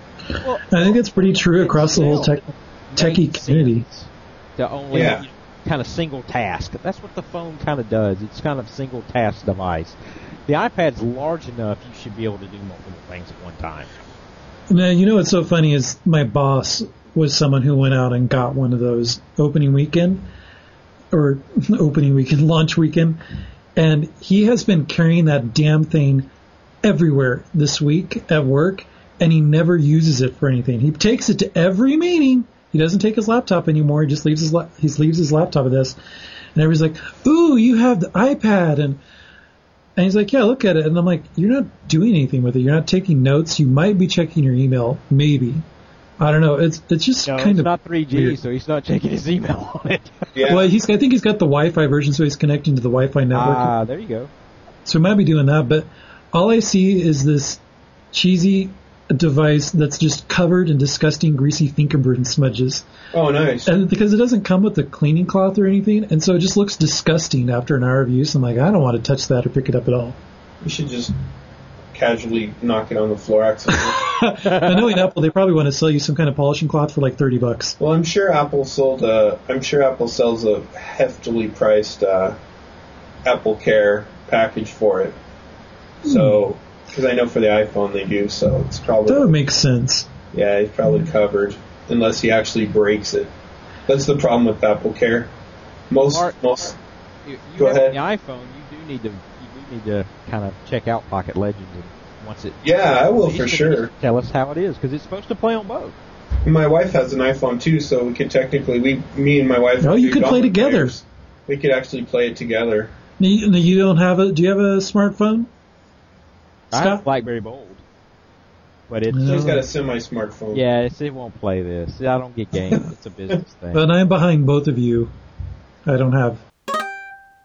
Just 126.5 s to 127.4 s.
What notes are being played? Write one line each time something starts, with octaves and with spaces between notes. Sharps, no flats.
C#5
D#5
G5